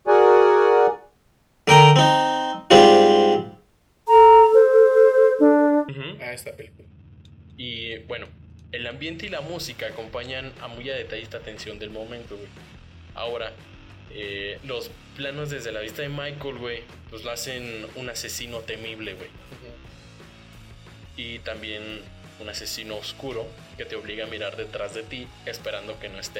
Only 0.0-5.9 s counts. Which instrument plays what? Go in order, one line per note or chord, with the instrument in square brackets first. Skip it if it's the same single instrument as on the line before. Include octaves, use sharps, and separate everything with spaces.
[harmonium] F#4 G#4 A#4 D5 F#5 G#5
[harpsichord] D3 A#4 G5 A#5
C4 D#4
G#2 G3 C4 D4 F4
[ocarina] A4 [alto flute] A#5
[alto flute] C5
D4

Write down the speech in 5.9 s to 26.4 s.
a esta película. Y bueno, el ambiente y la música acompañan a muy a detalle esta tensión del momento, güey. Ahora, eh, los planos desde la vista de Michael, güey, pues lo hacen un asesino temible, güey. Y también un asesino oscuro que te obliga a mirar detrás de ti, esperando que no esté